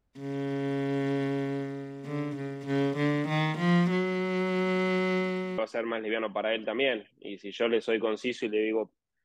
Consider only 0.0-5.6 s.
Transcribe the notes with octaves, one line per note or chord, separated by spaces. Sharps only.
C#3
D3
C#3
C#3
D3
D#3
F3
F#3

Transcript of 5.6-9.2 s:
va a ser más liviano para él también. Y si yo le soy conciso y le digo